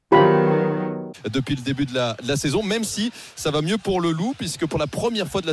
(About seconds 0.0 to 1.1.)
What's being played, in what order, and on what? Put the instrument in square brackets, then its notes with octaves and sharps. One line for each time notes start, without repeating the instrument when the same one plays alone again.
[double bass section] D#3 F#3 B3 [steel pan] F4 G4 B5